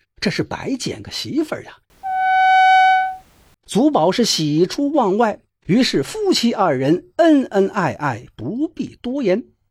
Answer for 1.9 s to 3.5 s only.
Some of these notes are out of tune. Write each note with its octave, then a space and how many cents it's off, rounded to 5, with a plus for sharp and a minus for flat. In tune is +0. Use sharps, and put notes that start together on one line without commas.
F#5 +30